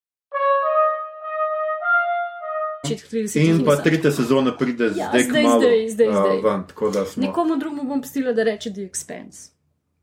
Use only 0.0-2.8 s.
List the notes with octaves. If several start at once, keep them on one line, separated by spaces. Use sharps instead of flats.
C#5
D#5
D#5
D#5
F5
D#5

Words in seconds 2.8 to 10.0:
začetku 30. In pa tretja sezona pride Ja, zdaj, zdaj, kmalu, zdaj, zdaj, uh, zdaj. tako da smo. Nekomu drugemu bom pustila, da reče The Expense.